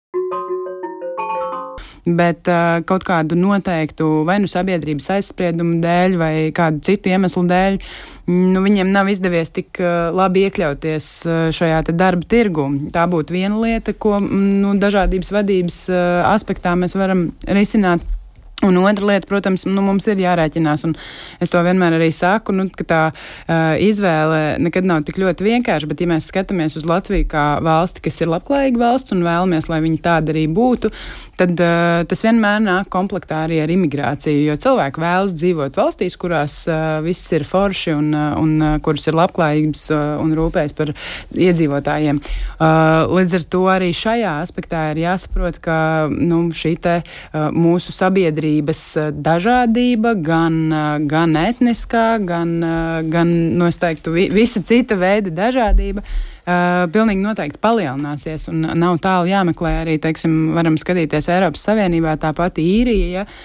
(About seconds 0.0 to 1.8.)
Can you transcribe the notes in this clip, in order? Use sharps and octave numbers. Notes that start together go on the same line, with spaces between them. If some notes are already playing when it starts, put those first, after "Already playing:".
F#4
C#5 C6 D#6
F#4
C#5
E4
C5
G#4 A5 C#6
A5 C#6
C5
C#6 E6
C#4 C6 D#6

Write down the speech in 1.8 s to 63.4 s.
Bet uh, kaut kādu noteiktu vai nu sabiedrības aizspriedumu dēļ, vai kādu citu iemeslu dēļ, nu, viņiem nav izdevies tik uh, labi iekļauties uh, šajā darba tirgu. Tā būtu viena lieta, ko nu, dažādības vadības uh, aspektā mēs varam risināt. Un otra lieta, protams, nu, mums ir jārēķinās, un es to vienmēr arī saku, nu, ka tā uh, izvēle nekad nav tik ļoti vienkārša, bet ja mēs skatāmies uz Latviju kā valsti, kas ir labklājīga valsts un vēlamies, lai viņi tāda arī būtu, tad uh, tas vienmēr nāk komplektā arī ar imigrāciju, jo cilvēki vēlas dzīvot valstīs, kurās uh, viss ir forši un, uh, un uh, kuras ir labklājības uh, un rūpējas par iedzīvotājiem. Uh, līdz ar to arī šajā aspektā ir jāsaprot, ka nu, šī te uh, mūsu sabiedrība sabiedrības eh, dažādība, gan, eh, gan etniskā, gan, eh, gan nu, teiktu, visa cita veida dažādība. uh, pilnīgi noteikti palielināsies. Nav tālu jāmeklē arī, teiksim, varam skatīties Eiropas Savienībā, tā pati īrija, ja,